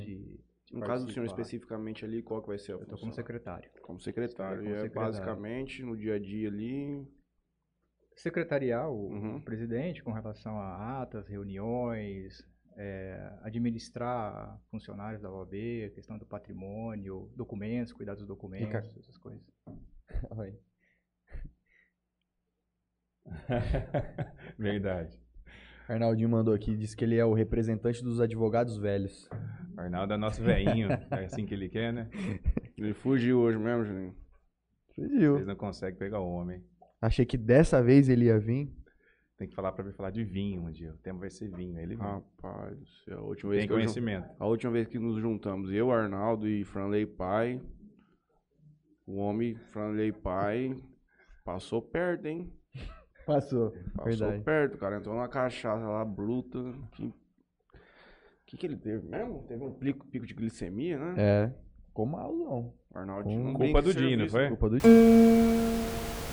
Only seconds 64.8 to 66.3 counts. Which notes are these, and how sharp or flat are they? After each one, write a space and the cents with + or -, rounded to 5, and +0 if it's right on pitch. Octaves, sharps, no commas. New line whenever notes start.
A#3 -35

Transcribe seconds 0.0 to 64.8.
de, No caso do senhor especificamente ali, qual que vai ser a Eu estou função? como secretário. Como secretário. Como E é secretário. basicamente no dia a dia ali. Secretariar o Uhum. presidente com relação a atas, reuniões, é, administrar funcionários da OAB, questão do patrimônio, documentos, cuidar dos documentos, Ricardo. essas coisas. Oi. Verdade. Arnaldinho mandou aqui, disse que ele é o representante dos advogados velhos. O Arnaldo é nosso velhinho, é assim que ele quer, né? Ele fugiu hoje mesmo, Juninho. Fugiu. Eles não conseguem pegar o homem. Achei que dessa vez ele ia vir. Tem que falar para ele falar de vinho um dia. O tema vai ser vinho. Aí ele vem. Rapaz do céu. A última vez Tem que eu conhecimento. A última vez que nos juntamos, eu, Arnaldo e Franley Pai, o homem Franley Pai passou perto, hein? Passou. Passou Verdade. perto, cara. Entrou numa cachaça lá, bruta. Que que, que ele teve mesmo? Teve um pico, pico de glicemia, né? É. Ficou malzão. O Arnaldinho não Com culpa do Dino, foi? Culpa do